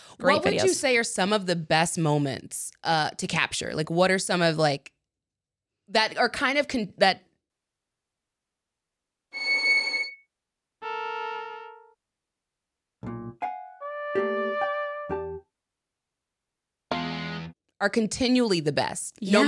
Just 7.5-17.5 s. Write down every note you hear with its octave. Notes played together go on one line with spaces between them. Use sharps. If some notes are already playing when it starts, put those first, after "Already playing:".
C#7
A4 A#4
B1 A#2
F5 F#5 G#5
D5
A3 A#3 G4
G5
E2 G4 A5
E2 G#3 B3 F4